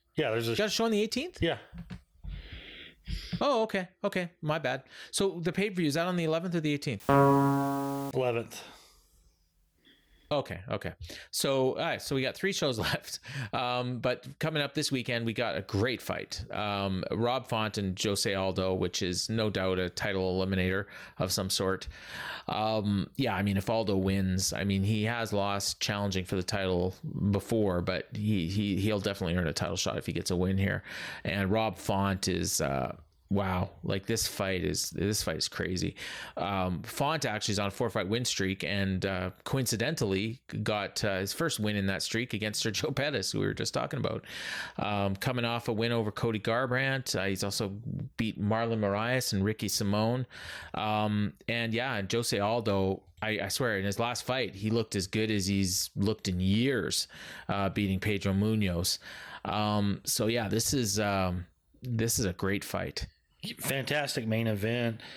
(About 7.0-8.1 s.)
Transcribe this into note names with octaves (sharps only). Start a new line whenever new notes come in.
C#3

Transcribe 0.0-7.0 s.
Yeah there's a got a show on the 18th? yeah Oh, okay. Okay. My bad. So the pay per view is that on the 11th or the 18th?